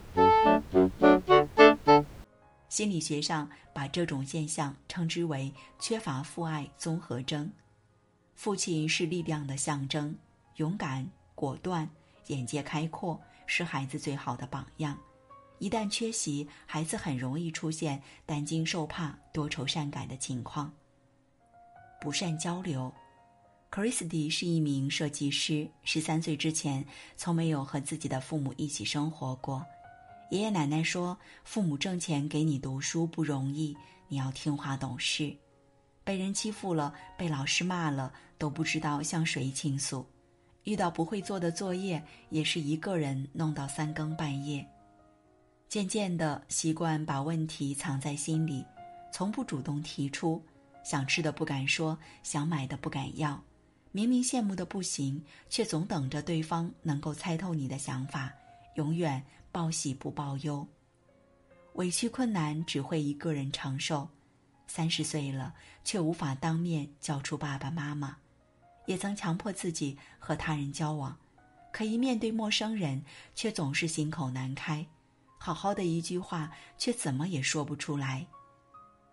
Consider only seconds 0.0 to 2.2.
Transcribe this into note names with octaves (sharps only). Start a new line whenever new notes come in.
F#2 A4
F#3 A3 D4
F#2
F#3 A3 D4
D3 F#4
A3 D4 A4
D3 A4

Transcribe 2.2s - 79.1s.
心理学上把这种现象称之为“缺乏父爱综合征”。父亲是力量的象征，勇敢、果断、眼界开阔，是孩子最好的榜样。一旦缺席，孩子很容易出现担惊受怕、多愁善感的情况。不善交流，Christy 是一名设计师，十三岁之前 从没有和自己的父母一起生活过。爷爷奶奶说，父母挣钱给你读书不容易，你要听话懂事。被人欺负了，被老师骂了，都不知道向谁倾诉。遇到不会做的作业，也是一个人弄到三更半夜。渐渐的习惯把问题藏在心里，从不主动提出。想吃的不敢说，想买的不敢要。明明羡慕的不行，却总等着对方能够猜透你的想法。永远报喜不报忧，委屈困难只会一个人承受。三十岁了，却无法当面叫出爸爸妈妈。也曾强迫自己和他人交往，可一面对陌生人，却总是心口难开。好好的一句话，却怎么也说不出来。